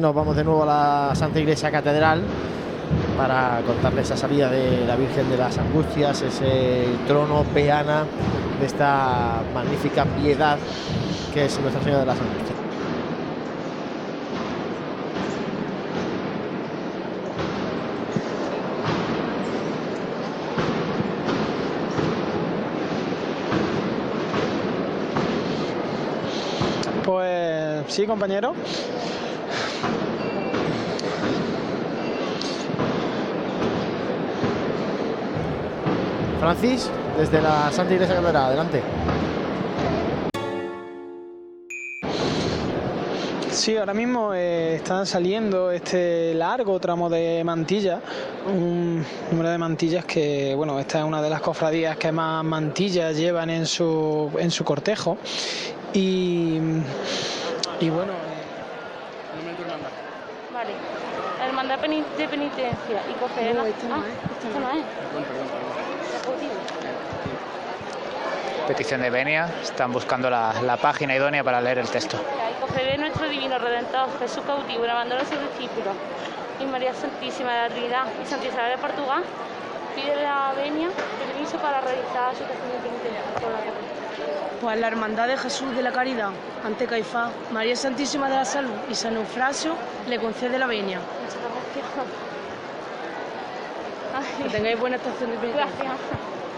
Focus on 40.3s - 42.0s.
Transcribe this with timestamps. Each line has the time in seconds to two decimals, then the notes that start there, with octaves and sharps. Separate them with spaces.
40.34 C#4 F4 A4
41.70 D7 D#7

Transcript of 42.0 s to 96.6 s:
Sí, ahora mismo eh, están saliendo este largo tramo de mantilla, un número de mantillas que, bueno, esta es una de las cofradías que más mantillas llevan en su, en su cortejo. Y, y bueno, Vale. La hermandad peni- de penitencia y cofradía. No, no ah, es, esto no es. Petición de venia, están buscando la, la página idónea para leer el texto. Y de nuestro divino redentor Jesús cautivo, abandono a sus discípulos. Y María Santísima de la Trinidad y Santa Isabel de Portugal pide la venia permiso para realizar su testimonio de penitencia por la. Pues la Hermandad de Jesús de la Caridad, ante Caifás, María Santísima de la Salud y San Eufrasio le concede la venia. Que tengáis buena estación de penitencia. Gracias.